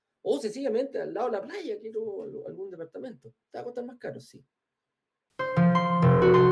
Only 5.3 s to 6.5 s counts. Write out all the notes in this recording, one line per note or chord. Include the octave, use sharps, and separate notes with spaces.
C5
F3
C6
F1
F#4
C6